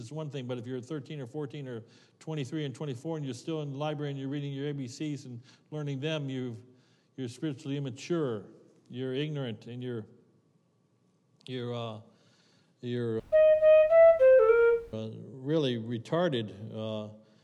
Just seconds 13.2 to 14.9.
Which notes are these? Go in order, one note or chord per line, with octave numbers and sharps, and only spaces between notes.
D#5
D#5
E5
C5
A4
A#4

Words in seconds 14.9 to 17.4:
uh, really retarded uh,